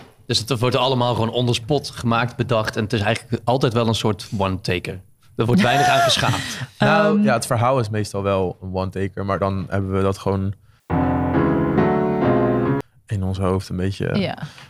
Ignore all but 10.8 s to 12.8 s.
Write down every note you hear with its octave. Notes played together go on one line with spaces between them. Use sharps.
F1 F2 D3
D2 C#3 E3 G#3
D3 F#3 A3
B1 B2 G#3 C4 F4
C#3